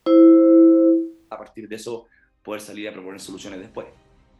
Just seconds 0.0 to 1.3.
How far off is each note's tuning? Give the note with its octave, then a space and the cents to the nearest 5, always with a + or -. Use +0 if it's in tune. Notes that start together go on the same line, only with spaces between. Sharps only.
E4 +0 C5 +0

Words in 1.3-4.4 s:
a partir de eso poder salir a proponer soluciones después.